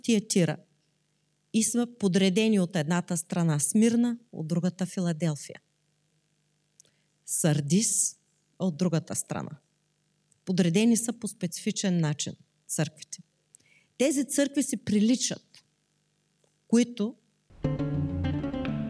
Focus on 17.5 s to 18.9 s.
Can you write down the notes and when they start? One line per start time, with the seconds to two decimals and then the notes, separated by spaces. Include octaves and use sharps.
17.64 D3 C4
17.79 D3 C#4
17.94 F2
18.09 F2
18.24 D3 C4
18.33 D4
18.39 D2 C#4
18.53 D2 C4
18.68 D3 A3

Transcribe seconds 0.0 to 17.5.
Тиатира и са подредени от едната страна Смирна, от другата Филаделфия. Сардис от другата страна. Подредени са по специфичен начин църквите. Тези църкви си приличат, които